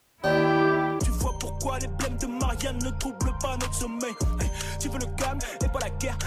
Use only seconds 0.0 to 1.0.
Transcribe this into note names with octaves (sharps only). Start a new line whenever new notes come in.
D#2 D4 E4 G4 G5